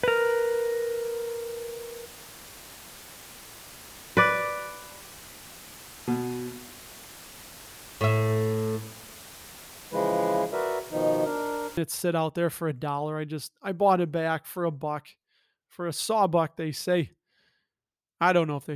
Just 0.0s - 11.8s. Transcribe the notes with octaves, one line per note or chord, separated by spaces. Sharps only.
A#4 B4
B4 D5
B2
A2 E5
C#3 E3 F3 G#3 E4 B4
F#4 A#4 B4 D5 E5
B2 D#3 F3 D#4
D4 A#4